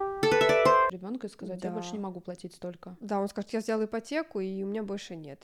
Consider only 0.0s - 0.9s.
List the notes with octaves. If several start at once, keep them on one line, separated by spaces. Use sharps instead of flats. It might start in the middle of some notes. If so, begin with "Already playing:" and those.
Already playing: G4
A4
B4
E5
D5
C5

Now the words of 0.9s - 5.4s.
ребенка и сказать, я больше Да. не могу платить столько. Да, он скажет, я взял ипотеку, и у меня больше нет.